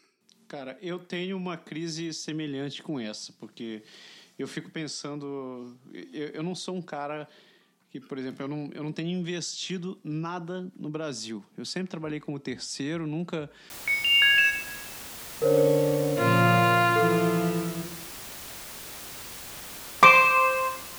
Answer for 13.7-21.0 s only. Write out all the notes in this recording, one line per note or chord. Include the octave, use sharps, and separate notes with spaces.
C#7
F7
G#6
E7
D3 C#4 A#4 C5 C#5
A#2 C#3 F3 F4
E3 F3 E4 A4
C5 D6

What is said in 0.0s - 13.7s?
Cara, eu tenho uma crise semelhante com essa, porque eu fico pensando. Eu, eu não sou um cara que, por exemplo, eu não, eu não tenho investido nada no Brasil. Eu sempre trabalhei como terceiro, nunca,